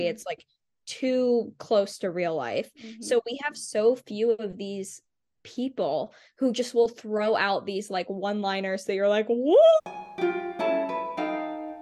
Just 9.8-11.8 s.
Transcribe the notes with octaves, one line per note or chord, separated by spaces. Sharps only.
G#5
F4 G4
C#4 E4 A4 A5
B4
D#4 A4 F5 G5